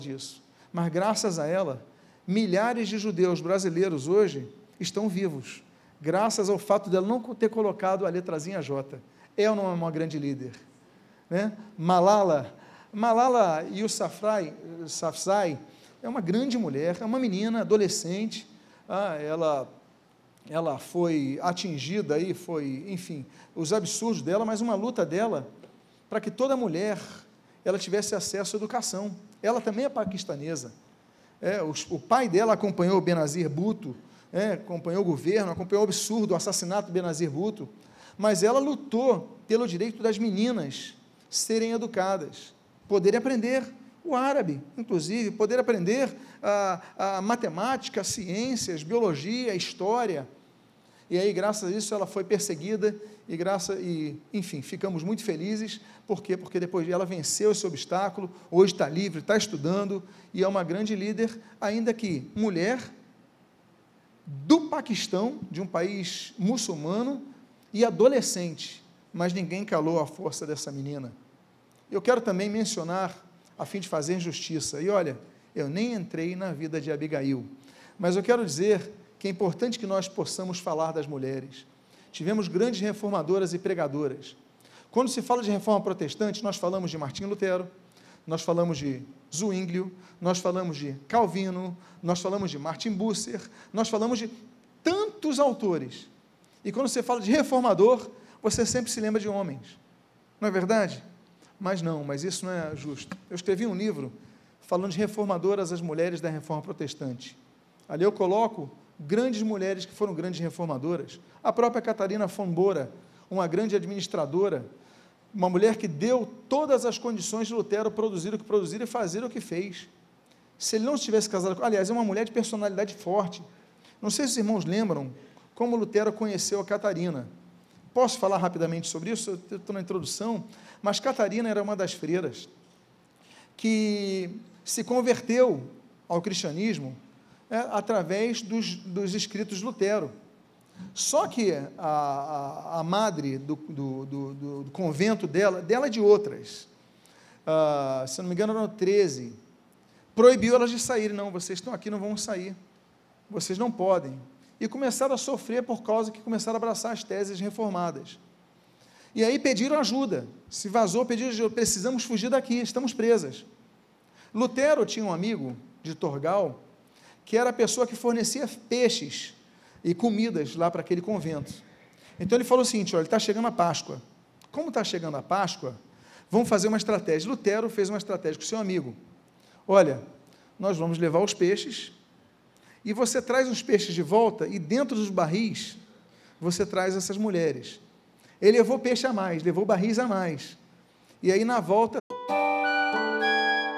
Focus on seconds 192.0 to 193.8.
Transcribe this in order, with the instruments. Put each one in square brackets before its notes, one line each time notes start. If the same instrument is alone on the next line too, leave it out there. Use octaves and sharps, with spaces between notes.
[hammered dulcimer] B4
[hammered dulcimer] D4 D#5 A5 [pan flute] G5
[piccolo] F#6
[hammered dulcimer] A3 B5
[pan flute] G5 [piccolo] G#6